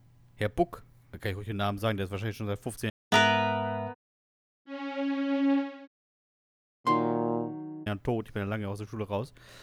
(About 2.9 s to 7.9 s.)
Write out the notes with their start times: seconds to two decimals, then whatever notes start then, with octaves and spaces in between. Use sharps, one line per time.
3.12 G#2 B3 A#4 B4 E5
4.65 C#4
6.87 A#2 D#3 F#3 C6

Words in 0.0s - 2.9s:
Herr Buck, da kann ich ruhig den Namen sagen, der ist wahrscheinlich schon seit 15